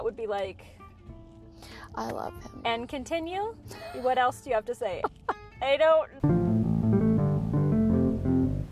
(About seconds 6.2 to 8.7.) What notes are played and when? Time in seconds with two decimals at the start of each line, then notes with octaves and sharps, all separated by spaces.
6.24 D3
6.29 A1 F3
6.47 A2
6.64 A1
6.83 A2
6.93 G3
7.00 A1 A3
7.18 G2 D3
7.36 A1
7.53 G2 D3
7.71 F1 A3
7.90 F2 C3
8.08 F1
8.25 F2 C3
8.43 G1